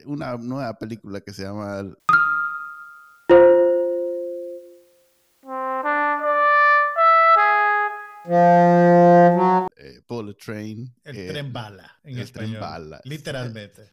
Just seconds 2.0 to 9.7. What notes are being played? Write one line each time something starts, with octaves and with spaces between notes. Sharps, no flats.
D#6 F6
F4 C5
C4
D4
D5
E5
G#4
F3
F#3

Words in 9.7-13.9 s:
eh, Bullet Train. El eh, tren bala. En el tren bala. Literalmente.